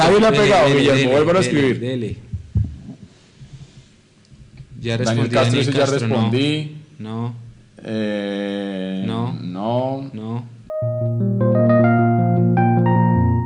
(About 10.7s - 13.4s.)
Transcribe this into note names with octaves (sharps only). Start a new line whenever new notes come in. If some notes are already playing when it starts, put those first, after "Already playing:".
Already playing: D#5
A#2
A#2
G3
A#2 C5
A#3 D#5
D#5
A#2
F5
A#2
F3
A#2
A#2 G5
F3
A#5
A#2
F2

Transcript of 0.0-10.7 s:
Nadie le ha pegado, dele, Guillermo, dele, a escribir. dele. Ya Daniel respondí. Castro, Daniel ese ya Castro, no. respondí. No, Eh, No. No. no,